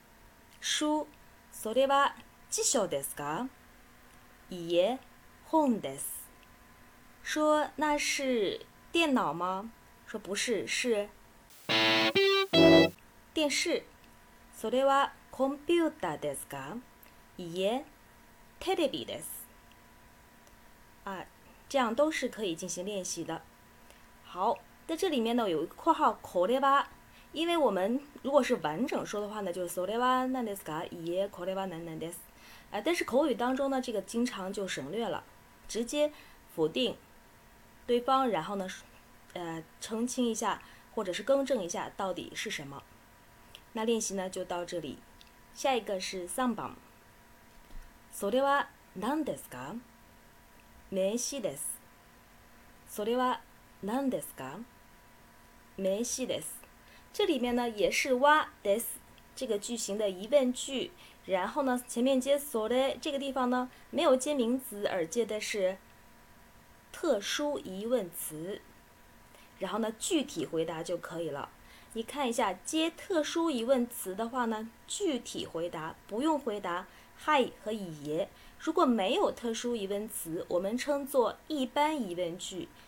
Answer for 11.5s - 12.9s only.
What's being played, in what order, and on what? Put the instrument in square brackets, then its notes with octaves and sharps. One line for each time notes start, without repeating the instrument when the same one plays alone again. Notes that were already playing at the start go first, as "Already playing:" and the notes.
[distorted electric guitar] E4 C#5
G4
[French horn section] F#2 E3 [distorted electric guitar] E5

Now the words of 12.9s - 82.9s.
で視。それはコンピューターですかいいえ、tedi bides，啊，这样都是可以进行练习的。好，在这里面呢有一个括号口令吧，因为我们如果是完整说的话呢，就是 soliva nan deska i k o l i 啊，但是口语当中呢，这个经常就省略了，直接否定对方，然后呢，呃，澄清一下或者是更正一下到底是什么。那练习呢就到这里，下一个是上榜。それは何ですか？名詞です。それは何ですか？名詞です。这里面呢也是はです这个句型的疑问句，然后呢前面接それ这个地方呢没有接名词而接的是特殊疑问词，然后呢具体回答就可以了。你看一下接特殊疑问词的话呢，具体回答不用回答。Hi 和以耶，如果没有特殊疑问词，我们称作一般疑问句。